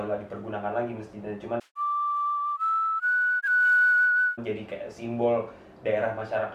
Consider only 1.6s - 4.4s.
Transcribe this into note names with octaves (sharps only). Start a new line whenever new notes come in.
D6
E6
F#6
G#6
F#6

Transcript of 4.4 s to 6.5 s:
jadi kayak simbol daerah masyarakat